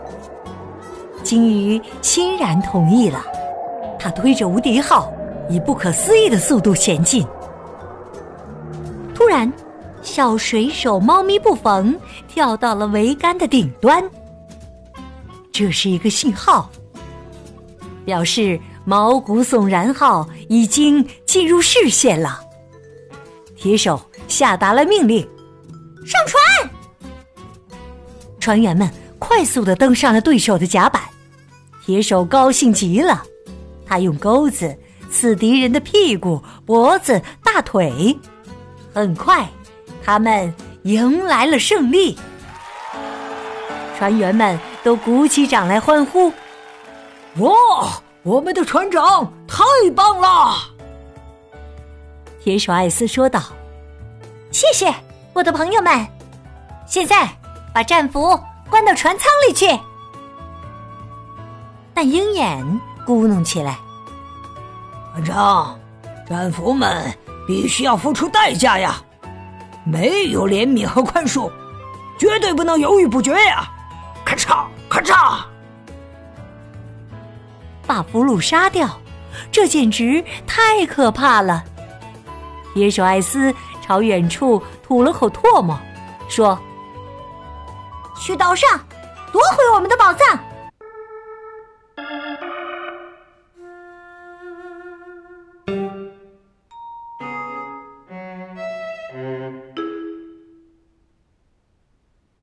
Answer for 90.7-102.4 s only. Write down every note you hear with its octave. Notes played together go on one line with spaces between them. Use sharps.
A4
D4 F5 A5 G#6
F4 D5 D#5 F#5
F4
G3 G4
A#5
C#3 B3 C#4 G#4
F#3
E5
C3
E4 G#4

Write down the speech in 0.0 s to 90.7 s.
鲸鱼欣然同意了，他推着无敌号以不可思议的速度前进。突然，小水手猫咪布冯跳到了桅杆的顶端，这是一个信号，表示毛骨悚然号已经进入视线了。铁手下达了命令：上船！船员们快速的登上了对手的甲板，铁手高兴极了，他用钩子刺敌人的屁股、脖子、大腿。很快，他们迎来了胜利。船员们都鼓起掌来欢呼：“哇，我们的船长太棒了！”铁手艾斯说道：“谢谢我的朋友们，现在。”把战俘关到船舱里去。但鹰眼咕哝起来：“船长，战俘们必须要付出代价呀！没有怜悯和宽恕，绝对不能犹豫不决呀！”咔嚓咔嚓，把俘虏杀掉，这简直太可怕了。野手艾斯朝远处吐了口唾沫，说。去岛上夺回我们的宝藏，